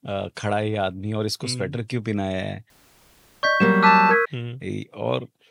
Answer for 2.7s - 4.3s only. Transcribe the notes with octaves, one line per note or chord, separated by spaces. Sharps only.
D5 D#5 C#6 G6 B6
F#3 G3 A#3 E7
A5 D6 E6 F#6 B6 D#7
A#4 G#6 B6